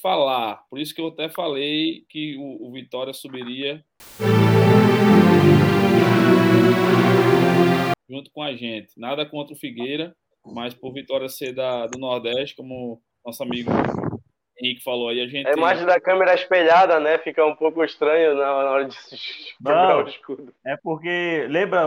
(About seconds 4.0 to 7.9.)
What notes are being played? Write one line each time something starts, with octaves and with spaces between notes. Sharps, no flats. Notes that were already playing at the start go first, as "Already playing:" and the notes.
A2 E3 G3 G4 A4
B2 G#3
G2 D3 F3 F4 G4
A#2 G3
B2 F#3 E4 F#4
A#2 F#3
B2 F#3 F4 G4
F2 C3 F3